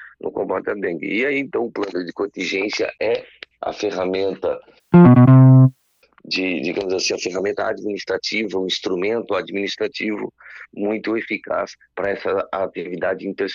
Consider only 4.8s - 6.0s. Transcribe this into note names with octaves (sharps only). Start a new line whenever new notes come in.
F3
B2
B2
C3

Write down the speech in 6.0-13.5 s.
de, digamos assim, a ferramenta administrativa, um instrumento administrativo muito eficaz para essa atividade